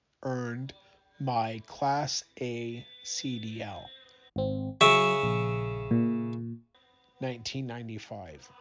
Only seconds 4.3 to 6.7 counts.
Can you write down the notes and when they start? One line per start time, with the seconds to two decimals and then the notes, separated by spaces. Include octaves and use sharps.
4.36 G#1 C4
4.81 C#3 F#3 E5 C#6
5.23 A#1
5.91 A#2